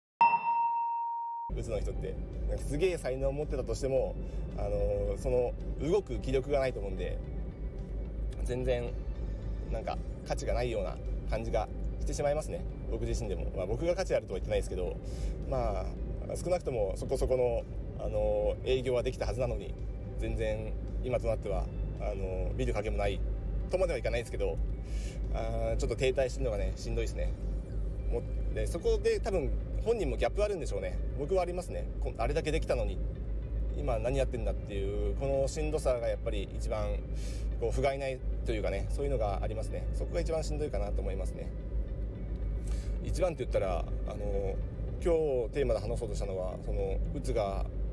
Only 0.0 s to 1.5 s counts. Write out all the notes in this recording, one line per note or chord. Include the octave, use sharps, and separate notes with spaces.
A#5